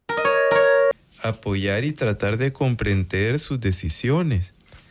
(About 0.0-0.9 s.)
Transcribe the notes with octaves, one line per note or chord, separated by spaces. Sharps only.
A#4
D#5
C#5
A#4 C#5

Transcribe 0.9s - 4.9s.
apoyar y tratar de comprender sus decisiones